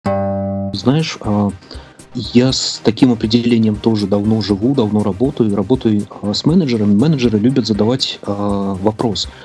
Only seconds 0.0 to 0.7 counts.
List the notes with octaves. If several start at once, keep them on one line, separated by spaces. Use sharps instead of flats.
G2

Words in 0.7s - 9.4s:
Знаешь, а, я с таким определением тоже давно живу, давно работаю, работаю а, с менеджерами. Менеджеры любят задавать э, вопрос.